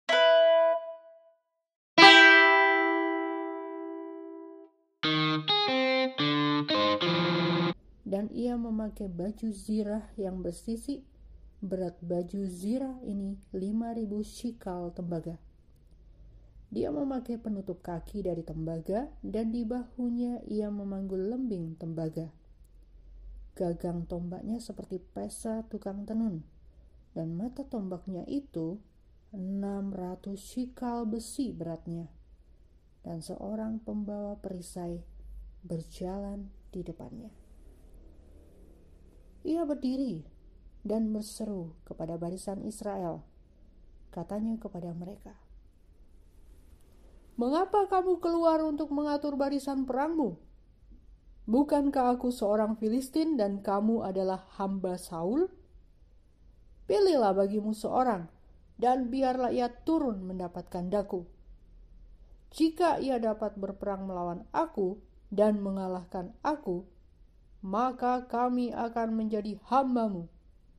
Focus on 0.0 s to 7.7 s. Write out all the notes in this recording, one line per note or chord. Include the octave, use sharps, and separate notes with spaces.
E4 B4
E4 G4
D#3
G#4
C4
D3
D#4 C5
E3 F3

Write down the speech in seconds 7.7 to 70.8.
dan ia memakai baju zirah yang bersisi. Berat baju zirah ini 5000 shikal tembaga. Dia memakai penutup kaki dari tembaga dan di bahunya ia memanggul lembing tembaga. Gagang tombaknya seperti pesa tukang tenun dan mata tombaknya itu 600 shikal besi beratnya. Dan seorang pembawa perisai berjalan di depannya. Ia berdiri dan berseru kepada barisan Israel. Katanya kepada mereka, Mengapa kamu keluar untuk mengatur barisan perangmu? Bukankah aku seorang Filistin dan kamu adalah hamba Saul? Pilihlah bagimu seorang, dan biarlah ia turun mendapatkan daku. Jika ia dapat berperang melawan aku dan mengalahkan aku, maka kami akan menjadi hambamu.